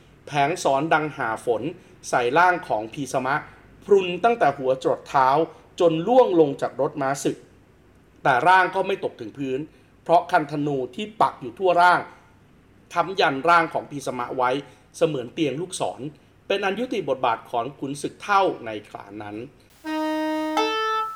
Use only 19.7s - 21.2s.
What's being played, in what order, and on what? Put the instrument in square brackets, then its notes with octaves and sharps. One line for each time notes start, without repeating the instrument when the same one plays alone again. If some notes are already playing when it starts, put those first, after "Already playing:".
[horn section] D#4
[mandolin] A4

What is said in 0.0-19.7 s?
แผงสอนดังหาฝนใส่ร่างของพีสมะพรุนตั้งแต่หัวจรดเท้าจนล่วงลงจากรถม้าศึกแต่ร่างก็ไม่ตกถึงพื้นเพราะคันธนูที่ปักอยู่ทั่วร่างค้ำยันร่างของพีสมะไว้เสมือนเตียงลูกศรเป็นอันยุติบทบาทของขุนศึกเท่าในครานั้น